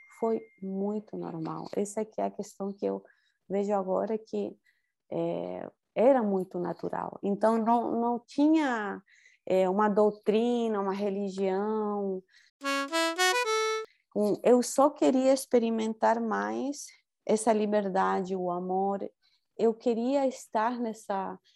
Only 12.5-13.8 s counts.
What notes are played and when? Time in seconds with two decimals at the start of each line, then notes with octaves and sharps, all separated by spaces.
12.63 C#4
12.91 E4
13.18 F#4
13.33 B4
13.44 A4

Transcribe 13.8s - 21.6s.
Um, eu só queria experimentar mais essa liberdade, o amor. Eu queria estar nessa